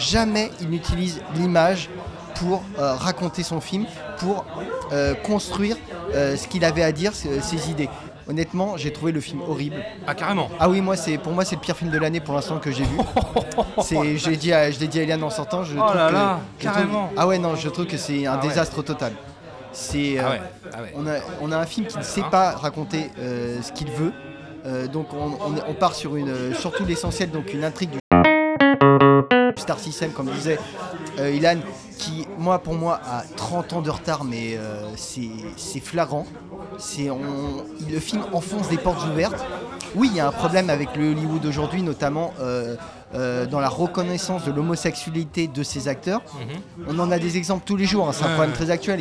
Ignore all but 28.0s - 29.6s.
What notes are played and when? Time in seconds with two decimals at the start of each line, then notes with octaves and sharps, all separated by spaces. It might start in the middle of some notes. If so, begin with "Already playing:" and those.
28.12 F2
28.24 D#4
28.60 C#4
28.81 C#3
29.00 C#3
29.31 B3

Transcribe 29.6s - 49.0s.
Star System, comme disait euh, Ilan, qui, moi, pour moi, a 30 ans de retard, mais euh, c'est flagrant. C'est, le film enfonce des portes ouvertes. Oui, il y a un problème avec le Hollywood aujourd'hui, notamment dans la reconnaissance de l'homosexualité de ses acteurs. On en a des exemples tous les jours, hein, c'est un problème très actuel.